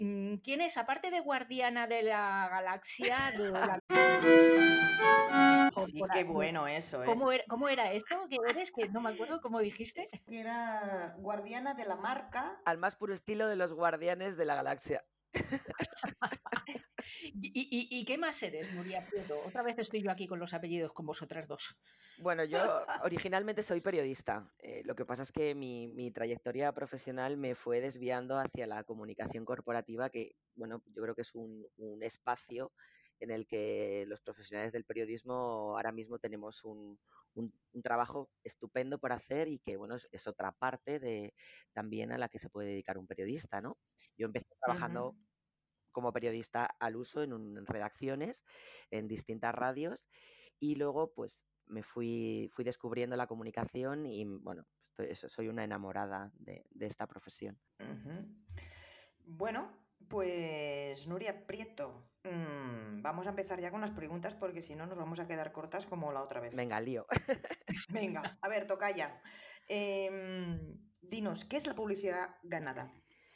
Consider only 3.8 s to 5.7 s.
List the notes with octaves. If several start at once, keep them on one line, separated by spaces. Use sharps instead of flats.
F#4 C5
E4 B4
G5
A4 C#5
C#4 F#5